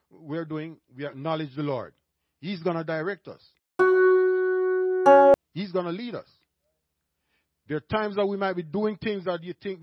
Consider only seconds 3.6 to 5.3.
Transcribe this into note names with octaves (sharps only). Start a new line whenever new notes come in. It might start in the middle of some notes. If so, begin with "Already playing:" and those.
F#4
C#4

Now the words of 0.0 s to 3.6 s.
we're doing, we acknowledge the Lord. He's gonna direct us.